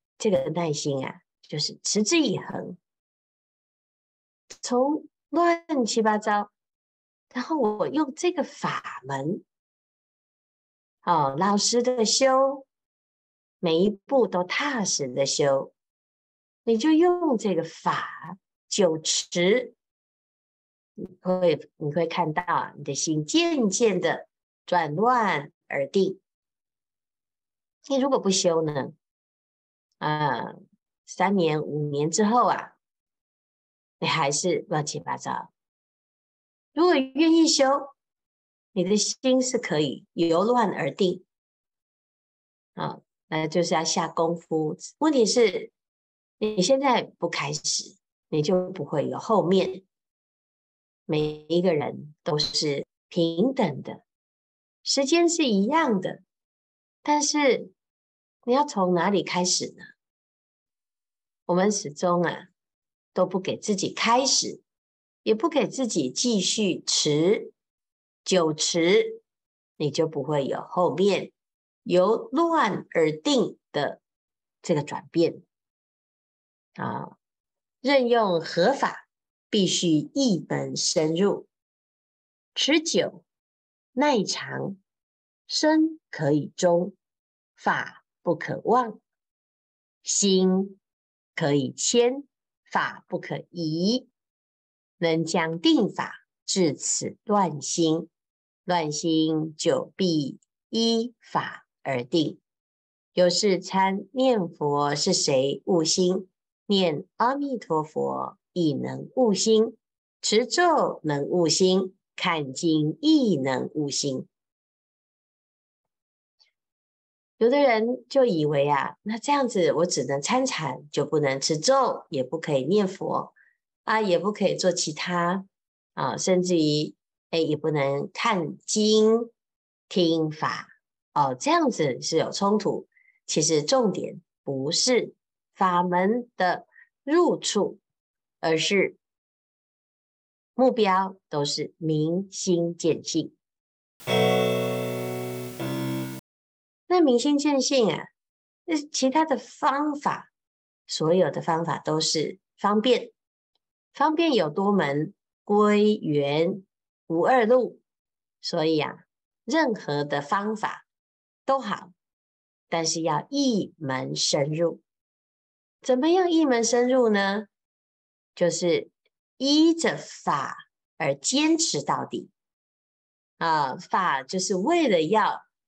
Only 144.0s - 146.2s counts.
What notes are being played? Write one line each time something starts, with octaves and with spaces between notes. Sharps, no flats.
B2 F#3 A3
C2